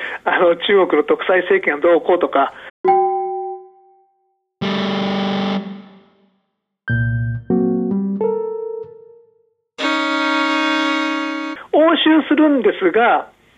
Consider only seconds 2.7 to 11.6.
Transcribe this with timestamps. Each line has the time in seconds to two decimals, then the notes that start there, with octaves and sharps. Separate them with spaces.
2.85 F#4 G5
4.62 G3 A3
6.88 C2 A#2 G6
7.50 F#3 A#3 C4 F#4
7.91 G3
8.21 A4 A#4
9.78 C#4 D#4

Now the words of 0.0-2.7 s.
うん、あの中国の独裁政権がどうこうとか、